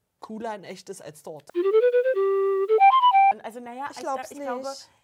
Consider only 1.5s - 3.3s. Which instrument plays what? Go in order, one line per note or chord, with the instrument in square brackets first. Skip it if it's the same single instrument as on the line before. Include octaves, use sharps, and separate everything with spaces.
[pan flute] F4
G4
A4
B4
B4
C5
G4
A4
G5
C6
B5
G5